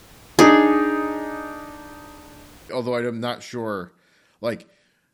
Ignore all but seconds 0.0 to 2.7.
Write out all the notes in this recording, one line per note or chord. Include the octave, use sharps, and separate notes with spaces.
D4 D#4 G#4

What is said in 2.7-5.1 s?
Although I'm not sure. Like,